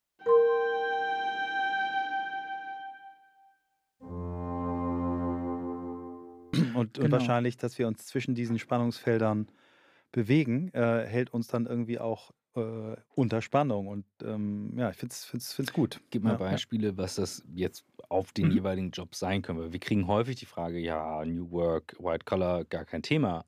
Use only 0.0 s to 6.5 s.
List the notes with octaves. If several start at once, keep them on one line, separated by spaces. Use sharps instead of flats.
A#4 G5 C6
F2 C4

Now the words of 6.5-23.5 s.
Und, und Genau. wahrscheinlich, dass wir uns zwischen diesen Spannungsfeldern bewegen, äh, hält uns dann irgendwie auch äh, unter Spannung. Und ähm, ja, ich finde es find's, find's gut. Gib mal ja. Beispiele, was das jetzt auf den Mhm. jeweiligen Job sein können. Weil wir kriegen häufig die Frage, ja, New Work, White Collar, gar kein Thema.